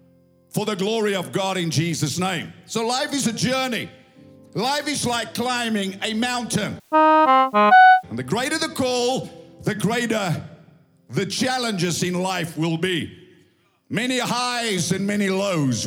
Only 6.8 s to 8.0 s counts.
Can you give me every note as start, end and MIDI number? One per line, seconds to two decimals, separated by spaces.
6.93 7.23 63
7.26 7.43 60
7.54 7.69 56
7.71 7.94 78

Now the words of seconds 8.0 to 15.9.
And the greater the call, the greater the challenges in life will be. Many highs and many lows.